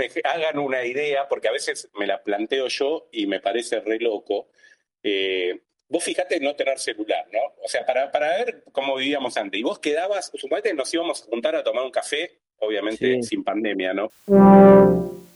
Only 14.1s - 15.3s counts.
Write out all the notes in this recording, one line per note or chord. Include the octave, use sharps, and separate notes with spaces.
D2 C3 F3 G3